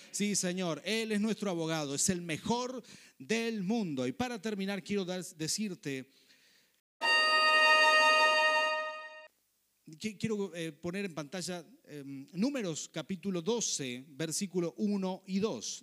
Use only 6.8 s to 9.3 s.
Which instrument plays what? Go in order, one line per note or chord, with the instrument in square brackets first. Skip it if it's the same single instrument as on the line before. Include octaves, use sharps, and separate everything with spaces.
[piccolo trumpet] D#5 [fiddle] A#5